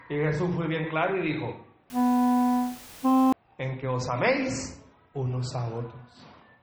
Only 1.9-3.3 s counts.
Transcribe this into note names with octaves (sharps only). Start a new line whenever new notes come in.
B3
C4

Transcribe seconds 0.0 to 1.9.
Y Jesús fue bien claro y dijo,